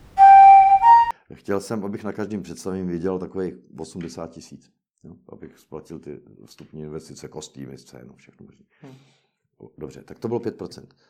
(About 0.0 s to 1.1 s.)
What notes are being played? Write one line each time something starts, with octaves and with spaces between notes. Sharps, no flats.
G5
A#5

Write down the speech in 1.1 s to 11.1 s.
chtěl jsem, abych na každém představení viděl takových 80 tisíc. Jo, abych splatil ty vstupní investice, kostýmy, scénu, všechno možné. Hmm. Dobře, tak to bylo 5%.